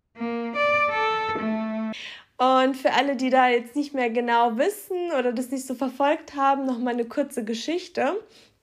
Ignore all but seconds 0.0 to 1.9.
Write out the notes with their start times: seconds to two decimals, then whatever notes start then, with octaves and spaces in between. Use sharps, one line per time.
0.17 A#3
0.56 D5
0.90 A4
1.38 A3